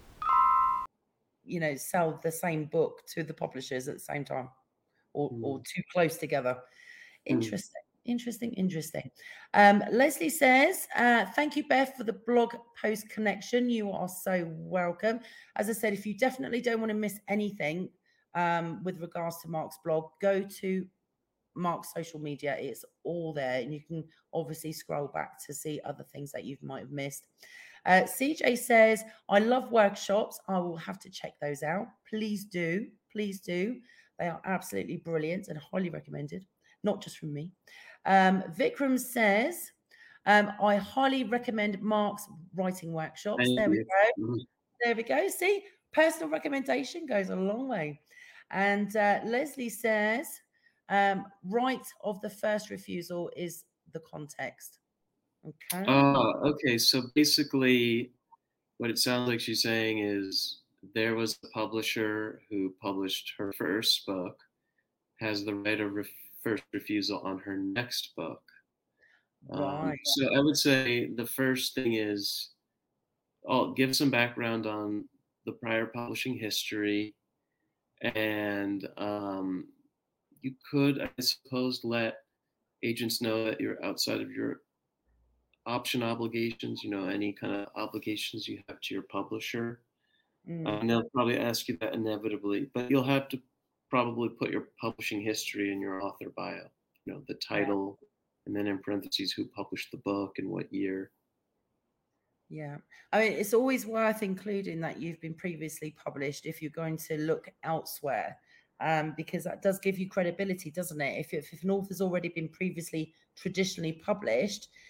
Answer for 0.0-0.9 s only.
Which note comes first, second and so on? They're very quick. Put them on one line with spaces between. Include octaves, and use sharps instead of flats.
D#6 E6 C6 B5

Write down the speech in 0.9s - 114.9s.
you know, sell the same book to the publishers at the same time or, mm. or too close together. Mm. Interesting. Interesting, interesting. Um, Leslie says, uh, Thank you, Beth, for the blog post connection. You are so welcome. As I said, if you definitely don't want to miss anything um, with regards to Mark's blog, go to Mark's social media. It's all there, and you can obviously scroll back to see other things that you might have missed. Uh, CJ says, I love workshops. I will have to check those out. Please do. Please do. They are absolutely brilliant and highly recommended not just from me. Um, Vikram says, um, I highly recommend Mark's writing workshops. Thank there you. we go. Mm-hmm. There we go. See, personal recommendation goes a long way. And uh, Leslie says, um, right of the first refusal is the context. Okay. Uh, okay. So basically, what it sounds like she's saying is there was a publisher who published her first book, has the right of ref- first refusal on her next book. Um, right. Um, so I would say the first thing is I'll give some background on the prior publishing history, and um, you could, I suppose, let agents know that you're outside of your option obligations. You know, any kind of obligations you have to your publisher. Mm. And they'll probably ask you that inevitably, but you'll have to probably put your publishing history in your author bio, you know, the title, and then in parentheses, who published the book and what year. Yeah. I mean, it's always worth including that you've been previously published if you're going to look elsewhere, um, because that does give you credibility, doesn't it? If, if, if an author's already been previously traditionally published,